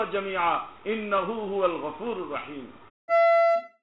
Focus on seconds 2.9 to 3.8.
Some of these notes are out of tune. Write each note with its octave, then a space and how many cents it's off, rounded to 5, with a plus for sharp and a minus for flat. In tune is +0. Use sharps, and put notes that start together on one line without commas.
E5 +35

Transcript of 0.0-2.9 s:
জামিআ, ইন্নাহু হুয়াল গফুরুর